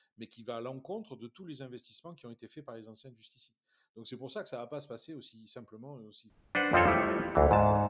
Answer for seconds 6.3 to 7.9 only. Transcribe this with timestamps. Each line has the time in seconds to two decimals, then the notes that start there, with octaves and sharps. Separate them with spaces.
6.55 D4 B4 C5 F#5
6.73 F2 F3 C4 F4 A4 C#5
6.87 G3 A3 E4
7.35 D2 E3
7.51 G#2 A5